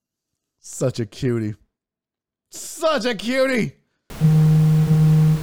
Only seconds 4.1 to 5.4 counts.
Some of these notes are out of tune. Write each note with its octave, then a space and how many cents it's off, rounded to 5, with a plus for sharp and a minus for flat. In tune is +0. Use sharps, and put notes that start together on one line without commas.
D#3 +0
D#3 +0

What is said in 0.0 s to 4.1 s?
Such a cutie. Such a cutie.